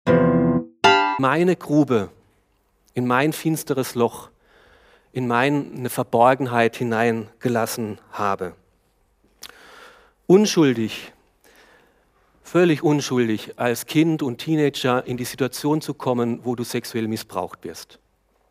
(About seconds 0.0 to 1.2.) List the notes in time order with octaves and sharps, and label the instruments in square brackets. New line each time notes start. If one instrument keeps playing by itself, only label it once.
[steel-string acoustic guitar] E2 C3 F3
[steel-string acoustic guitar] D4 G4 [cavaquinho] F5 A5 B5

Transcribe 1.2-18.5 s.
meine Grube in mein finsteres Loch, in meine Verborgenheit hineingelassen habe. Unschuldig, völlig unschuldig, als Kind und Teenager in die Situation zu kommen, wo du sexuell missbraucht wirst.